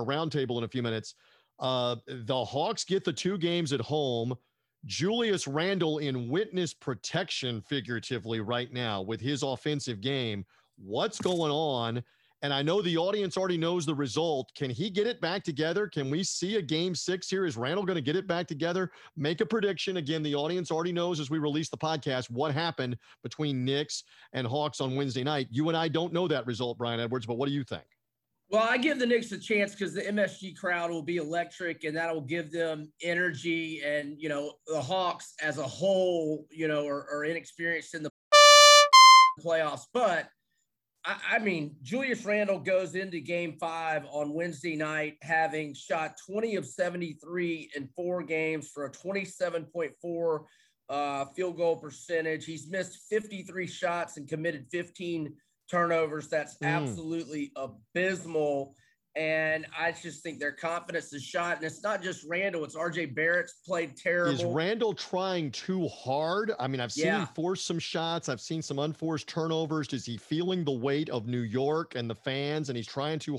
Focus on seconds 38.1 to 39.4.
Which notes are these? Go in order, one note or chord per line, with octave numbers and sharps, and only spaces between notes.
D5
C6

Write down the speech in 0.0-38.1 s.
roundtable in a few minutes. Uh, the Hawks get the two games at home. Julius Randle in witness protection, figuratively, right now with his offensive game. What's going on? And I know the audience already knows the result. Can he get it back together? Can we see a game six here? Is Randle going to get it back together? Make a prediction. Again, the audience already knows as we release the podcast what happened between Knicks and Hawks on Wednesday night. You and I don't know that result, Brian Edwards, but what do you think? Well, I give the Knicks a chance because the MSG crowd will be electric and that'll give them energy. And, you know, the Hawks as a whole, you know, are, are inexperienced in the